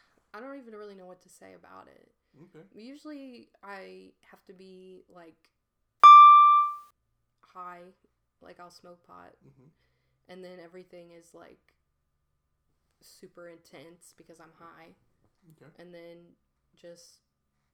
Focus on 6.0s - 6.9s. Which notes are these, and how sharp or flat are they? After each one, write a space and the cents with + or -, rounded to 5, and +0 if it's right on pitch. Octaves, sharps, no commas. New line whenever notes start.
D6 +5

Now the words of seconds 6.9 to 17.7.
high, like I'll smoke pot, hmm and then everything is like super intense because I'm high. Okay. and then just